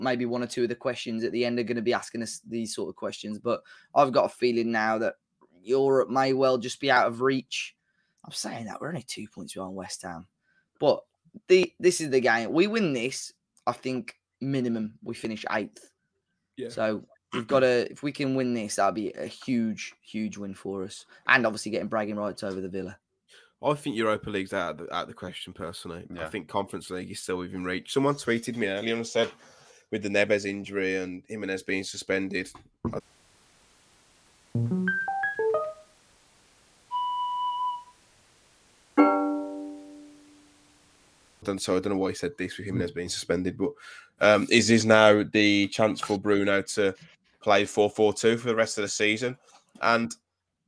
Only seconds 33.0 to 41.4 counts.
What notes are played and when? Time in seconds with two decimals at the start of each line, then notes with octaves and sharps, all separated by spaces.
34.55 A#2
34.71 F#3
34.88 G6
35.08 G5
35.23 G#6
35.39 A4
35.54 D#5
36.91 B5
38.98 D4 G4 B4 D5 G5 A#5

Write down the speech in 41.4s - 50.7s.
don't so I don't know why he said this with Jimenez being suspended, but um, is this now the chance for Bruno to play 4-4-2 for the rest of the season? And